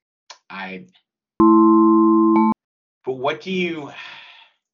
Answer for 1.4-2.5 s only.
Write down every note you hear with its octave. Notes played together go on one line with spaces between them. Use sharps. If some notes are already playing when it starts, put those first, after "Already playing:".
Already playing: A3 E4 C6
A3